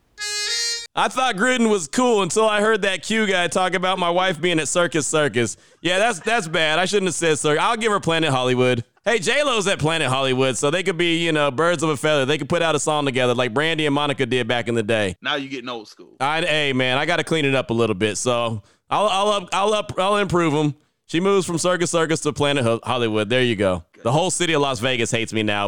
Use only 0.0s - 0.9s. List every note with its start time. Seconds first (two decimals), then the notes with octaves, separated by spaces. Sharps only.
0.20 G#4
0.48 A#4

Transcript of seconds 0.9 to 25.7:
I thought Gruden was cool until I heard that Q guy talk about my wife being at Circus Circus. Yeah, that's that's bad. I shouldn't have said Circus. I'll give her Planet Hollywood. Hey, J Lo's at Planet Hollywood, so they could be, you know, birds of a feather. They could put out a song together like Brandy and Monica did back in the day. Now you getting old school. I, hey, man, I got to clean it up a little bit, so I'll I'll up, I'll up I'll improve them. She moves from Circus Circus to Planet Hollywood. There you go. The whole city of Las Vegas hates me now.